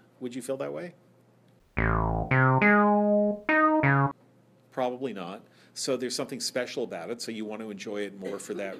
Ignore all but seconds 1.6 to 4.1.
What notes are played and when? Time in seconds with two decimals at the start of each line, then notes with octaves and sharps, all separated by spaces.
1.77 A1
2.31 C3
2.62 G#3
3.49 D#4
3.83 C#3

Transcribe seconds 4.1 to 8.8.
Probably not. So there's something special about it, so you want to enjoy it more for that